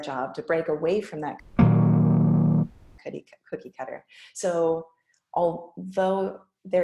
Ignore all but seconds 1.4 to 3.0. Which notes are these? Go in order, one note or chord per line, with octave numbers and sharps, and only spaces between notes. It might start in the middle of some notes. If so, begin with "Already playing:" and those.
A#2 D#3 F#3 A#3